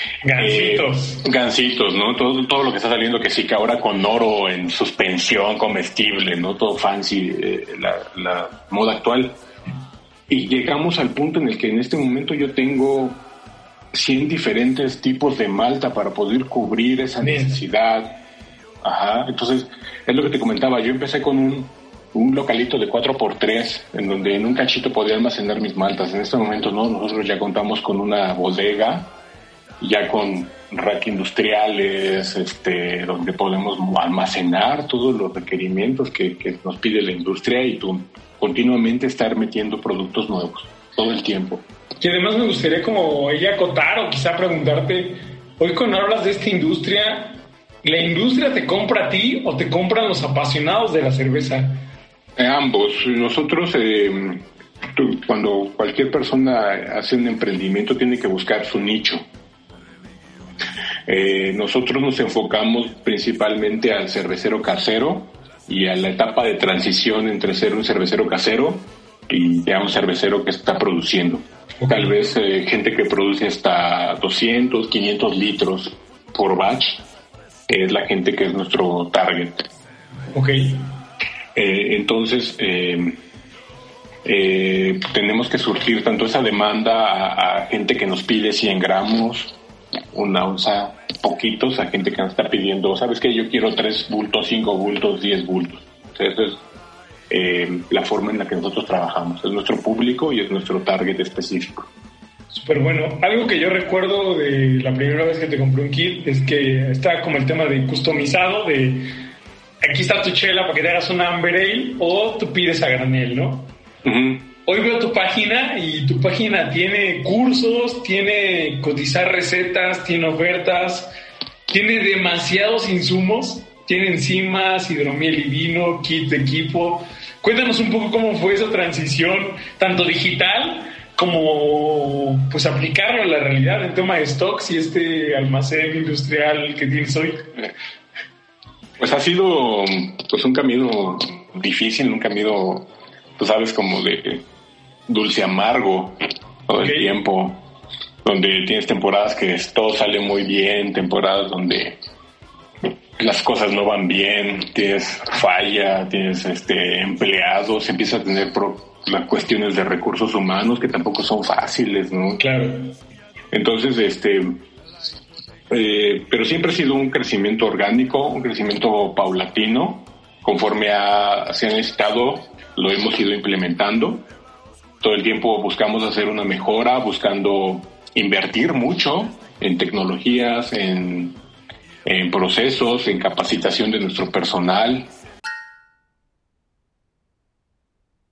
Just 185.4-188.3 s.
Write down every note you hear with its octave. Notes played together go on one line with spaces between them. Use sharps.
A5 F6 F#6 G#6 A#6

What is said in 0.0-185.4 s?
Gancitos. Eh, gancitos, ¿no? Todo, todo lo que está saliendo que sí que ahora con oro en suspensión comestible, ¿no? Todo fancy, eh, la, la moda actual. Y llegamos al punto en el que en este momento yo tengo 100 diferentes tipos de malta para poder cubrir esa necesidad. Ajá, entonces es lo que te comentaba, yo empecé con un, un localito de 4x3 en donde en un cachito podía almacenar mis maltas. En este momento no, nosotros ya contamos con una bodega, ya con rack industriales, este, donde podemos almacenar todos los requerimientos que, que nos pide la industria y tú continuamente estar metiendo productos nuevos todo el tiempo. Y además me gustaría como ella acotar o quizá preguntarte, hoy cuando hablas de esta industria, ¿La industria te compra a ti o te compran los apasionados de la cerveza? Eh, ambos. Nosotros, eh, cuando cualquier persona hace un emprendimiento, tiene que buscar su nicho. Eh, nosotros nos enfocamos principalmente al cervecero casero y a la etapa de transición entre ser un cervecero casero y ya un cervecero que está produciendo. Tal vez gente que produce hasta 200, 500 litros por batch es la gente que es nuestro target. Ok. Eh, entonces, eh, eh, tenemos que surtir tanto esa demanda a, gente que nos pide 100 gramos, una onza, poquitos, a gente que nos está pidiendo, ¿sabes qué? Yo quiero 3 bultos, 5 bultos, 10 bultos. Esa es la forma en la que nosotros trabajamos. Es nuestro público y es nuestro target específico. Súper bueno. Algo que yo recuerdo de la primera vez que te compré un kit es que está como el tema de customizado, de aquí está tu chela para que te hagas un amber ale o tú pides a granel, ¿no? Hoy veo tu página y tu página tiene cursos, tiene cotizar recetas, tiene ofertas, tiene demasiados insumos, tiene enzimas, hidromiel y vino, kit de equipo. Cuéntanos un poco cómo fue esa transición, tanto digital como pues aplicarlo a la realidad en tema de stocks y este almacén industrial que tienes hoy? Pues ha sido pues un camino difícil, un camino, tú sabes, como de dulce amargo todo el tiempo, donde tienes temporadas que todo sale muy bien, temporadas donde las cosas no van bien, tienes falla, tienes este empleados, empiezas a tener pro las cuestiones de recursos humanos que tampoco son fáciles, ¿no? Claro. Entonces, este, eh, pero siempre ha sido un crecimiento orgánico, un crecimiento paulatino, conforme se ha necesitado, lo hemos ido implementando. Todo el tiempo buscamos hacer una mejora, buscando invertir mucho en tecnologías, en, en procesos, en capacitación de nuestro personal,